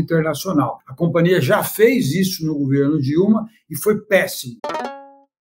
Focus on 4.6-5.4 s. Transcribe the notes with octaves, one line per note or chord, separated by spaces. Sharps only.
D4
E3
D#4
B3
C#4